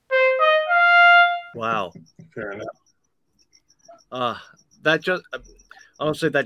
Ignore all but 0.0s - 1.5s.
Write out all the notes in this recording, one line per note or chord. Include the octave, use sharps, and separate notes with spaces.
C5
D#5
F5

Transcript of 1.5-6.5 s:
Wow. Fair enough. Ah, that just honestly that